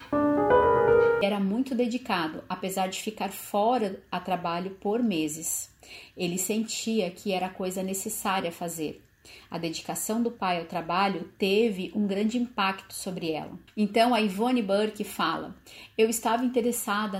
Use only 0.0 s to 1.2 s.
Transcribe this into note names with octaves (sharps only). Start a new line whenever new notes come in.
D4
G#4
B4
A#4
G#4
A#4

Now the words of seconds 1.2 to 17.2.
era muito dedicado, apesar de ficar fora a trabalho por meses. Ele sentia que era a coisa necessária fazer. A dedicação do pai ao trabalho teve um grande impacto sobre ela. Então a Ivone Burke fala: Eu estava interessada